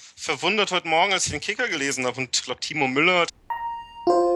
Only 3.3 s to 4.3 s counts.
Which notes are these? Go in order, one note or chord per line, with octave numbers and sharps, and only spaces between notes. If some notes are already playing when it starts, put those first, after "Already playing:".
A#5
F4 C5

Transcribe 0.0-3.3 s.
verwundert heute Morgen, als ich den Kicker gelesen habe und ich glaube Timo Müller hat